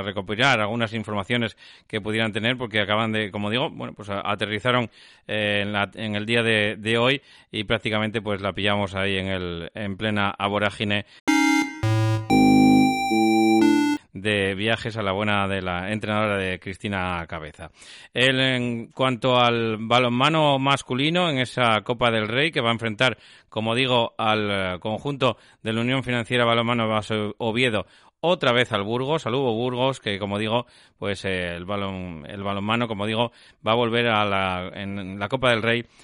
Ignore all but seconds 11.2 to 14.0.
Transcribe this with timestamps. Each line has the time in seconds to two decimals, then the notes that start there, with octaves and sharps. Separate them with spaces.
11.28 C#4 D#4 C7
11.83 A2
12.30 G#1 G5
13.11 A2
13.61 D4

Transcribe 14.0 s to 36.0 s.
de viajes a la buena de la entrenadora de Cristina Cabeza. En cuanto al balonmano masculino en esa Copa del Rey que va a enfrentar, como digo, al eh, conjunto de la Unión Financiera Balonmano Oviedo otra vez al Burgos, al Hugo Burgos, que como digo, pues eh, el balón, el balonmano, como digo, va a volver a la, en la Copa del Rey